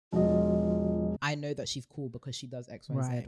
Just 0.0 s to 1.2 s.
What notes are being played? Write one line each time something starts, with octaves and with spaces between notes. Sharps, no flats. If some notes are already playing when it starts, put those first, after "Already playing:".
E1 F3 F4 F#4 D#5